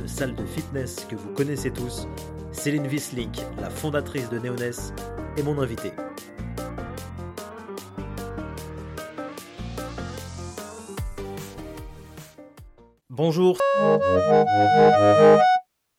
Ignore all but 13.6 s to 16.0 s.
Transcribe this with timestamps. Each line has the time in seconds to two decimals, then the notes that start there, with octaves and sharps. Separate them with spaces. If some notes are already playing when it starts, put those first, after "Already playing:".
Already playing: C#5
13.76 D#3 G#3
13.99 F#2 C#5
14.14 D#5
14.23 D#3 G#3
14.30 F#5
14.46 G#2 F#5
14.69 D#3 G#3
14.92 G#2 D#5
15.15 D#3 G#3
15.39 F#5